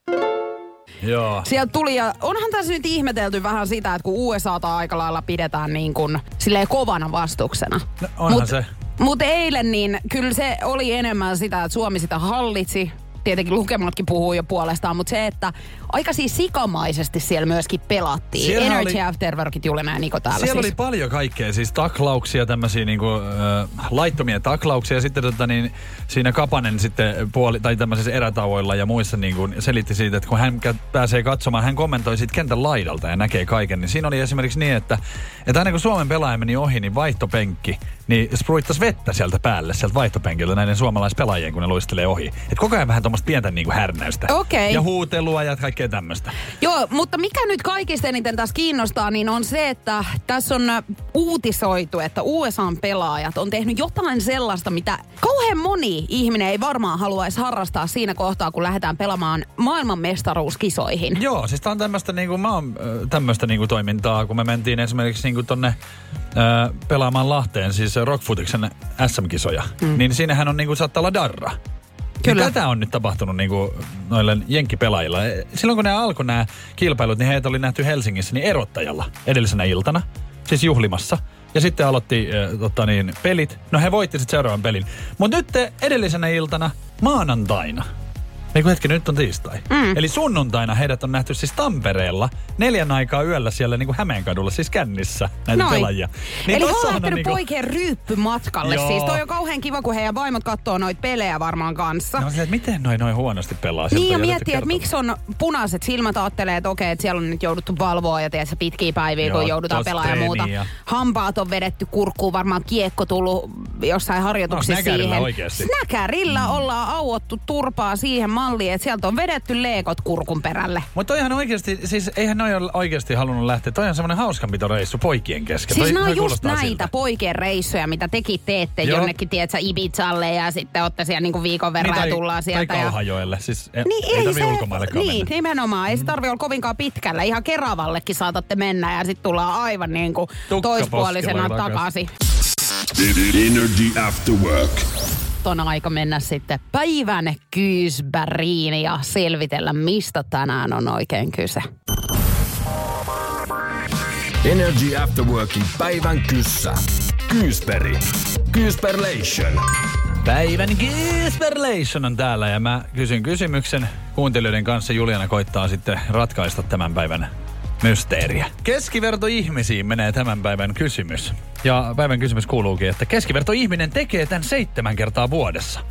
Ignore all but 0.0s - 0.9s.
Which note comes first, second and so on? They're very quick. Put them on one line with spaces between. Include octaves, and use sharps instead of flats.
F4 C5 C#5 A4